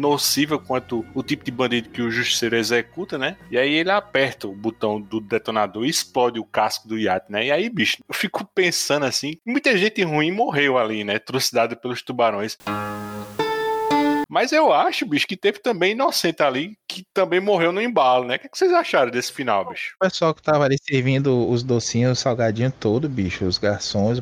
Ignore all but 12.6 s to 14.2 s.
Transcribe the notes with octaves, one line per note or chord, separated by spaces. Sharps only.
G#2
A4
D4